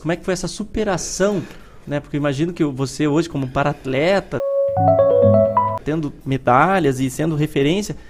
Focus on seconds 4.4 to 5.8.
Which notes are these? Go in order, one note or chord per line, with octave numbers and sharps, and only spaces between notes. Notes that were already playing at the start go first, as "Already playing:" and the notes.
Already playing: C#5
G#2 E3 C#4 F#5
E5
C#5
B4
G#2 G#3 B3 C#5
E5
B5